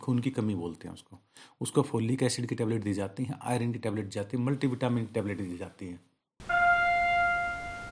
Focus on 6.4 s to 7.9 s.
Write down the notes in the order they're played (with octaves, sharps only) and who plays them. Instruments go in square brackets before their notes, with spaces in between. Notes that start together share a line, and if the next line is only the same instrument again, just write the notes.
[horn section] F5